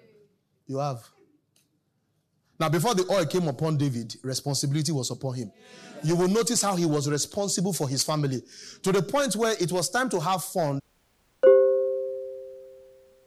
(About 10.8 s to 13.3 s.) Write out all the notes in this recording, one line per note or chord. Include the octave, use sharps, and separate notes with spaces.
G4 C5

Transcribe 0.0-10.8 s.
You have. Now, before the oil came upon David, responsibility was upon him. You will notice how he was responsible for his family to the point where it was time to have fun.